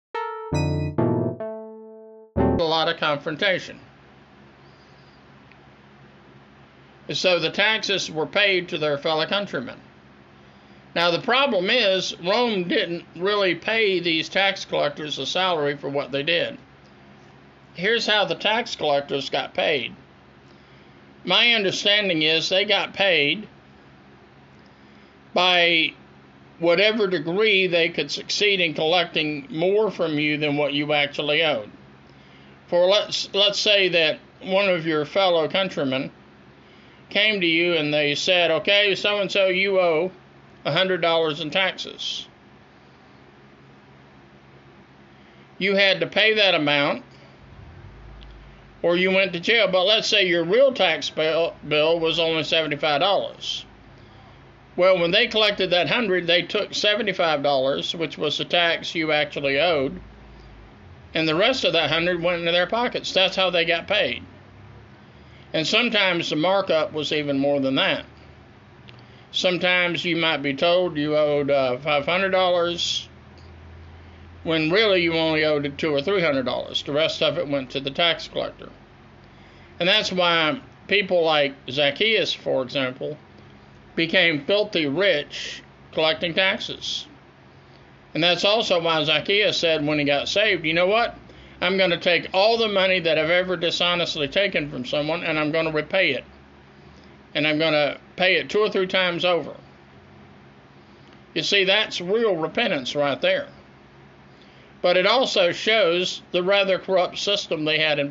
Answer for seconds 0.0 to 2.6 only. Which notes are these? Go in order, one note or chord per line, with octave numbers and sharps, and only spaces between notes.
A4 A#4
F2 D3 D#4 B6 D#7
G#2 B2 E3 F3 A3 A#3
A3
D#2 A#2 F#3 G3 A3 C4